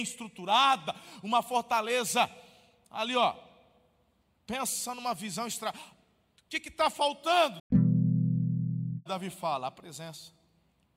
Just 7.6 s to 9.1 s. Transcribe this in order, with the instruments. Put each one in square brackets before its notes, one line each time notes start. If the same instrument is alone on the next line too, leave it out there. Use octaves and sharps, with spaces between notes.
[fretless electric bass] B2 E3 G3 B3